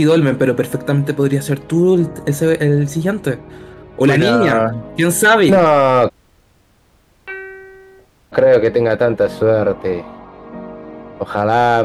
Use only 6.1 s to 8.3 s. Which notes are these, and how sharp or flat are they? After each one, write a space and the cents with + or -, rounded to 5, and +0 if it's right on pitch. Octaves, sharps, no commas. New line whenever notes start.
G4 -40